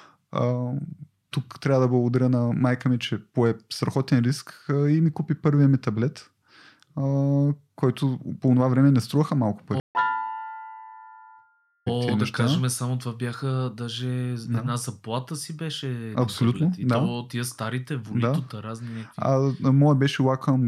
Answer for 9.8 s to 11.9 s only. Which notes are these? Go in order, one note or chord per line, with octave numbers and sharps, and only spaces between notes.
A5 B5 F6 A6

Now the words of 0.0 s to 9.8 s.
А, тук трябва да благодаря на майка ми, че пое страхотен риск а, и ми купи първия ми таблет, а, който по това време не струваха малко пари.